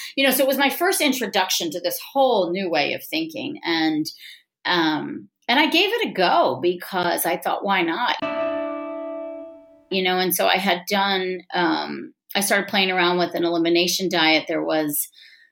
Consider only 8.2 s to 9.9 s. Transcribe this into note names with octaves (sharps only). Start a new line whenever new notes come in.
D4 E4 D5 E5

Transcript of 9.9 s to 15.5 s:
You know and so i had done um, i started playing around with an elimination diet. There was